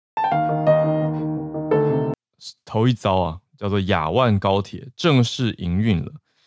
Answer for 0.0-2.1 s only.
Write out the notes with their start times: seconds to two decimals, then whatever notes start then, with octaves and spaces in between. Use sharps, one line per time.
0.17 A5
0.24 G5
0.31 D#2 F5
0.49 D#3
0.67 D#2 D#5
0.84 D#3
1.02 D#2
1.19 D#3
1.37 D#2
1.54 D#3
1.71 D2 A4
1.89 C3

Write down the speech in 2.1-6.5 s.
头一遭啊，叫做雅万高铁正式营运了。